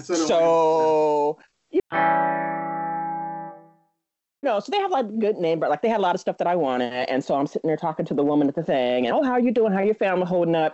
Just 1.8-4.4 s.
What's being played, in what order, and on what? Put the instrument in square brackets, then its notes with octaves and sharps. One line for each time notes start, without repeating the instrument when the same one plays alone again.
[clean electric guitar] E3 G3 C#4